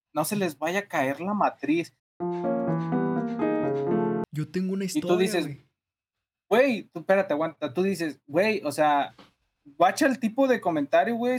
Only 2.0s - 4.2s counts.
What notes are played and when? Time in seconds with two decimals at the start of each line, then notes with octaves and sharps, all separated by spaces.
2.20 F3
2.44 A#3 C#4
2.67 E3
2.92 G3 B3
3.16 A#3
3.39 D#4 G#4
3.63 C#3
3.87 F3 A3